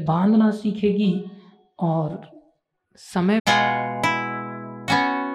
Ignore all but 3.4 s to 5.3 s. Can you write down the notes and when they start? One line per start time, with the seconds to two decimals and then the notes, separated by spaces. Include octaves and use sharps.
3.47 B2 G#3 F4 F#5 G#5
4.03 E4
4.88 B3 C#4 F#4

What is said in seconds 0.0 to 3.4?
बांधना सीखेगी और समय